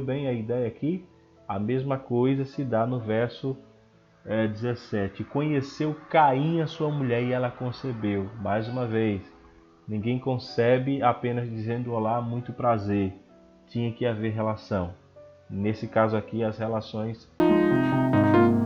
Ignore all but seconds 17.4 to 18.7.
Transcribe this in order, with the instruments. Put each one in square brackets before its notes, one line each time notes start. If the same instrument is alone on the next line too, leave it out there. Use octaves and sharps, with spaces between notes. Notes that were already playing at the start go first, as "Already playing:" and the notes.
Already playing: [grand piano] F3 [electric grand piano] D#4
[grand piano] G#3
C3
C3
[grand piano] G#2 [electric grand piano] D#4
[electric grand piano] D#4
[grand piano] A#3 [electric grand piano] F4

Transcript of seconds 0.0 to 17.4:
bem a ideia aqui? A mesma coisa se dá no verso é, 17: Conheceu Caim a sua mulher e ela concebeu. Mais uma vez, ninguém concebe apenas dizendo olá, muito prazer. Tinha que haver relação. Nesse caso aqui, as relações